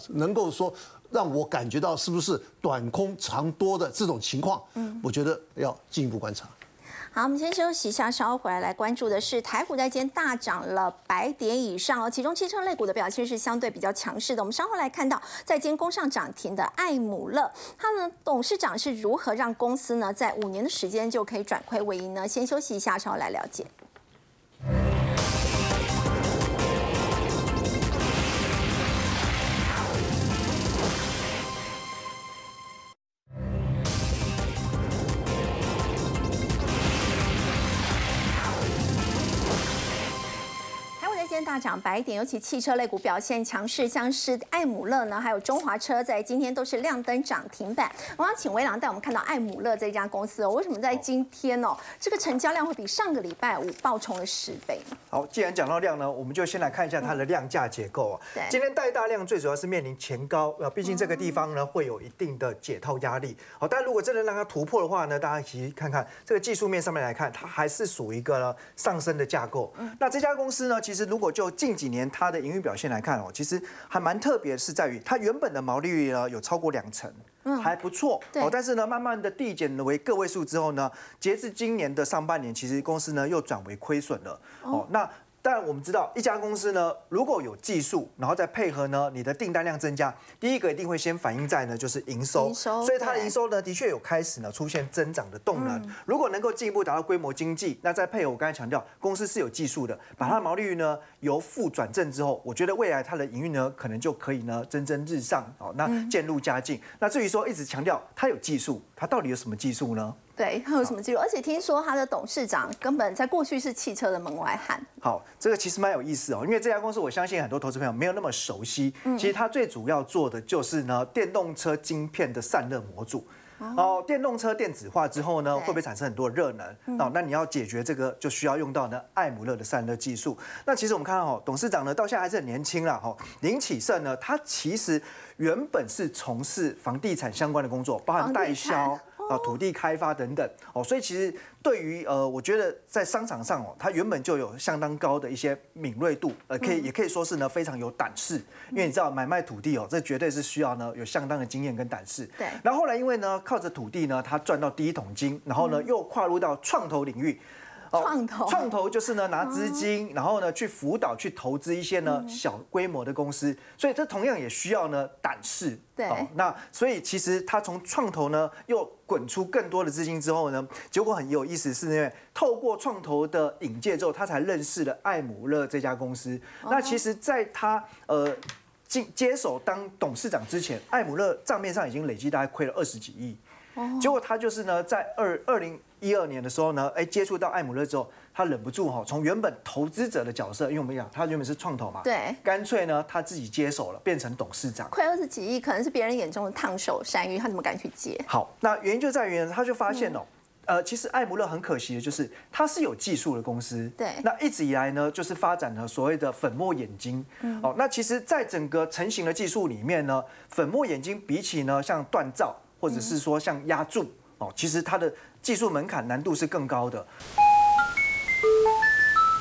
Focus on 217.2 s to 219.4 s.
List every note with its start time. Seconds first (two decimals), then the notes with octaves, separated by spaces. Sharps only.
217.38 G#5
217.78 F6
217.97 C#7
218.28 C7
218.43 A4
218.66 A5
218.82 A6
218.99 A6
219.16 E6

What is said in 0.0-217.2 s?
能够说让我感觉到是不是短空长多的这种情况？嗯，我觉得要进一步观察。好，我们先休息一下，稍后回来来关注的是台股在今天大涨了百点以上哦，其中汽车类股的表现是相对比较强势的。我们稍后来看到在今天攻上涨停的艾姆勒，他呢董事长是如何让公司呢在五年的时间就可以转亏为盈呢？先休息一下，稍后来了解。大涨百点，尤其汽车类股表现强势，像是艾姆勒呢，还有中华车，在今天都是亮灯涨停板。我想请威朗带我们看到艾姆勒这家公司哦，为什么在今天哦，这个成交量会比上个礼拜五爆冲了十倍？好，既然讲到量呢，我们就先来看一下它的量价结构啊。对，今天带大量最主要是面临前高呃，毕竟这个地方呢会有一定的解套压力。好，但如果真的让它突破的话呢，大家其实看看这个技术面上面来看，它还是属于一个上升的架构。那这家公司呢，其实如果就近几年它的营运表现来看哦，其实还蛮特别，是在于它原本的毛利率呢有超过两成，嗯，还不错。哦，但是呢，慢慢的递减为个位数之后呢，截至今年的上半年，其实公司呢又转为亏损了。哦，那。但我们知道，一家公司呢，如果有技术，然后再配合呢，你的订单量增加，第一个一定会先反映在呢，就是营收。所以它的营收呢，的确有开始呢出现增长的动能。如果能够进一步达到规模经济，那再配合我刚才强调，公司是有技术的，把它的毛利率呢由负转正之后，我觉得未来它的营运呢，可能就可以呢蒸蒸日上哦，那渐入佳境。那至于说一直强调它有技术，它到底有什么技术呢？对他有什么记录？而且听说他的董事长根本在过去是汽车的门外汉。好，这个其实蛮有意思哦，因为这家公司我相信很多投资朋友没有那么熟悉。嗯，其实它最主要做的就是呢电动车晶片的散热模组。哦，电动车电子化之后呢，会不会产生很多热能？哦，那你要解决这个，就需要用到呢艾姆勒的散热技术。那其实我们看到哦，董事长呢到现在还是很年轻了哈。林启胜呢，他其实原本是从事房地产相关的工作，包含代销。啊，土地开发等等哦，所以其实对于呃，我觉得在商场上哦，它原本就有相当高的一些敏锐度，呃，可以也可以说是呢非常有胆识，因为你知道买卖土地哦，这绝对是需要呢有相当的经验跟胆识。对。然后后来因为呢靠着土地呢，他赚到第一桶金，然后呢又跨入到创投领域。创投创投就是呢拿资金，然后呢去辅导去投资一些呢小规模的公司，所以这同样也需要呢胆识。对，那所以其实他从创投呢又滚出更多的资金之后呢，结果很有意思，是因为透过创投的引介之后，他才认识了艾姆勒这家公司。那其实，在他呃接接手当董事长之前，艾姆勒账面上已经累计大概亏了二十几亿。结果他就是呢，在二二零一二年的时候呢，哎，接触到艾姆勒之后，他忍不住哈，从原本投资者的角色，因为我们讲他原本是创投嘛，对，干脆呢他自己接手了，变成董事长，亏二十几亿，可能是别人眼中的烫手山芋，他怎么敢去接？好，那原因就在于他就发现哦，呃，其实艾姆勒很可惜的就是，它是有技术的公司，对，那一直以来呢，就是发展了所谓的粉末眼睛，嗯。哦，那其实，在整个成型的技术里面呢，粉末眼睛比起呢像锻造或者是说像压铸。哦，其实它的技术门槛难度是更高的。